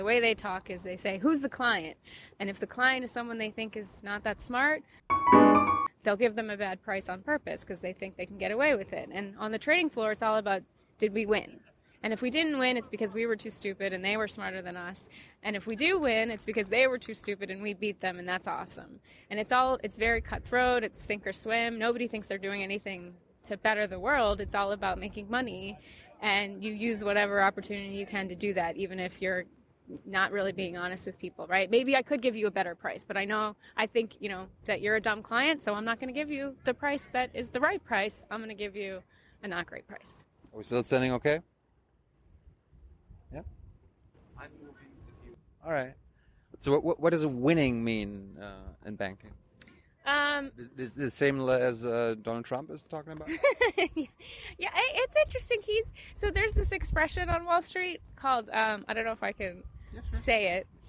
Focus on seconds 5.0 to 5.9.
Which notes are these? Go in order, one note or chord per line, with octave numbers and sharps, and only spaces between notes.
C#6
B5
G#3 B3 D4 C#6
D6
C#6